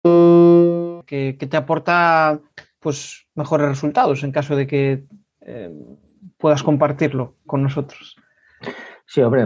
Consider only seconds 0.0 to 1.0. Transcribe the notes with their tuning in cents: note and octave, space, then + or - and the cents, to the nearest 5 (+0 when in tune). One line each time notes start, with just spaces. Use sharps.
F3 -30